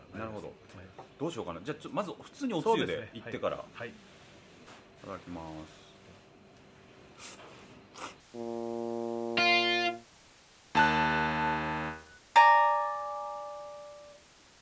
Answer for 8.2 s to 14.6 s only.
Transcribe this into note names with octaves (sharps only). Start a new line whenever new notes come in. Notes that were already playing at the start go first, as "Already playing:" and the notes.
A#2
F4
D#2 A5 F#6
D5 G#5 A#5